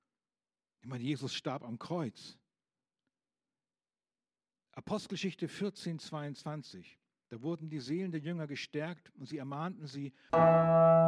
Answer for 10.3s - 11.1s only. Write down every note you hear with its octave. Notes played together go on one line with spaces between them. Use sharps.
E3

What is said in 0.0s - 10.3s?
Ich meine, Jesus starb am Kreuz. Apostelgeschichte 14, 22. Da wurden die Seelen der Jünger gestärkt und sie ermahnten sie,